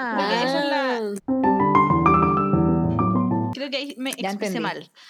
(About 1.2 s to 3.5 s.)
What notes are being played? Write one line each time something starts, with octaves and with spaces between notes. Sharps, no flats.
C4
G3 A5
D3 B5
D3 C6
E2 C6
G3 D6
E6
D3 D6
G3 E6
E2
B3
A2
F#3 D6
B3 C6
A2 A5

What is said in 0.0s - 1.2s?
Porque Ah. eso es la.